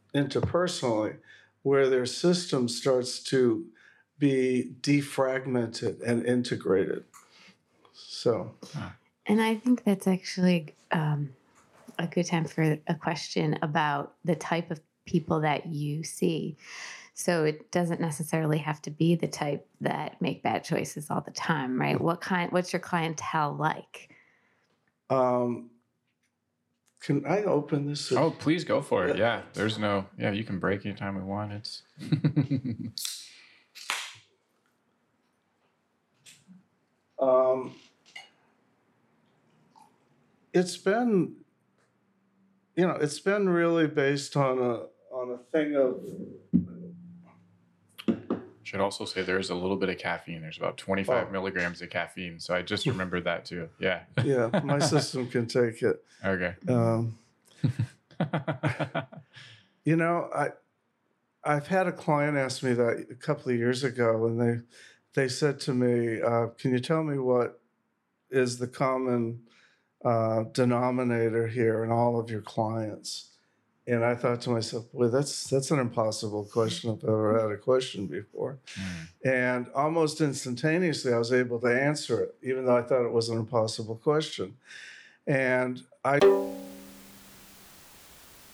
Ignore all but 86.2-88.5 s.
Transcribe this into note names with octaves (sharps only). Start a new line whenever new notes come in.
G3 C#4 B4